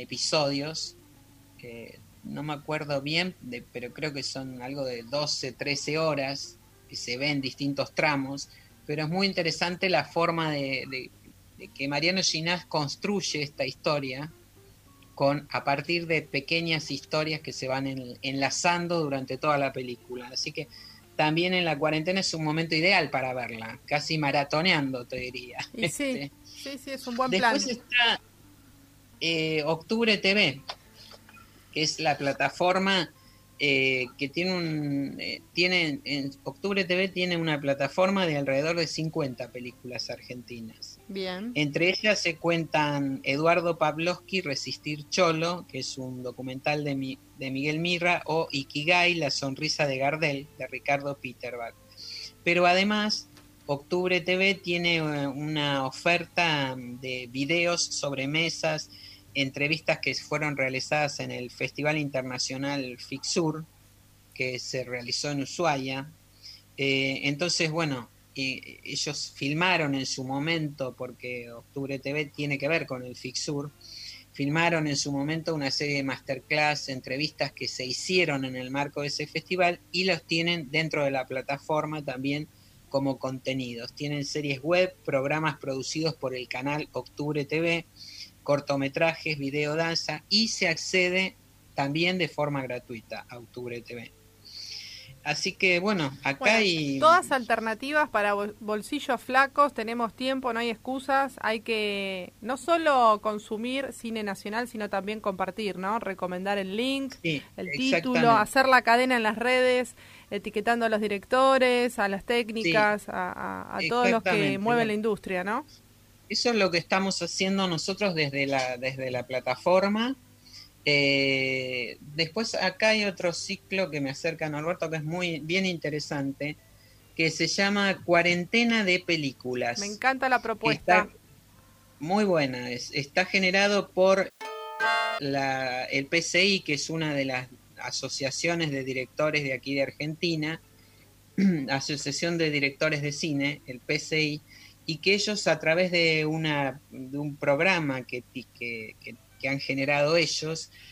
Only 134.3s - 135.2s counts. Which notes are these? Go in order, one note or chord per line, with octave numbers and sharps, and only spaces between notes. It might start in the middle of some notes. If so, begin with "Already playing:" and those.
A4 D#5
A3 B4 C#5 D#5 F5 A5 G6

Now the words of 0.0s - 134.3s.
episodios. no me acuerdo bien, de, pero creo que son algo de 12, 13 horas, que se ven distintos tramos pero es muy interesante la forma de, que Mariano Ginás construye esta historia con a partir de pequeñas historias que se van enlazando durante toda la película. Así que también en la cuarentena es un momento ideal para verla, casi maratoneando, te diría. Y sí, Este, sí, sí, es un buen Después plan. está eh, Octubre TV, que es la plataforma eh, que tiene un. eh, tiene, en Octubre TV tiene una plataforma de alrededor de 50 películas argentinas. Bien. Entre ellas se cuentan Eduardo Pavlovsky, Resistir Cholo, que es un documental de, Mi- de Miguel Mirra, o Ikigai, La sonrisa de Gardel, de Ricardo Peterbach. Pero además, Octubre TV tiene eh, una oferta de videos, sobremesas, entrevistas que fueron realizadas en el Festival Internacional Fixur, que se realizó en Ushuaia. Eh, entonces, bueno, y ellos filmaron en su momento, porque Octubre TV tiene que ver con el Fixur, filmaron en su momento una serie de masterclass, entrevistas que se hicieron en el marco de ese festival y los tienen dentro de la plataforma también como contenidos. Tienen series web, programas producidos por el canal Octubre TV, cortometrajes, video danza y se accede también de forma gratuita a Octubre TV. Así que bueno, acá Bueno, hay... Todas alternativas para bol- bolsillos flacos, tenemos tiempo, no hay excusas, hay que no solo consumir cine nacional, sino también compartir, ¿no? Recomendar el link, Sí, el título, hacer la cadena en las redes, etiquetando a los directores, a las técnicas, a, a- a todos los que mueven la industria, ¿no? Eso es lo que estamos haciendo nosotros desde la, desde la plataforma. Eh, después acá hay otro ciclo que me acerca a Norberto que es muy bien interesante, que se llama Cuarentena de Películas. Me encanta la propuesta. Está muy buena, es- está generado por